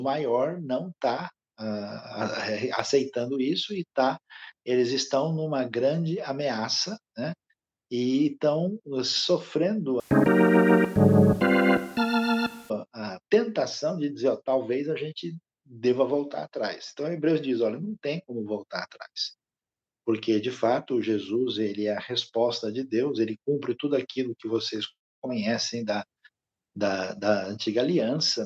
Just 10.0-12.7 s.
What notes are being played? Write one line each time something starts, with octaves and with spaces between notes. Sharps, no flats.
C#3 G#3 A3 C4 C#4 D#4
F#3 A#3 D#4 G4 A#4
G#2 D3 F#3 G#3
G3 C4 F4 B4 F5
A#3 A5 F6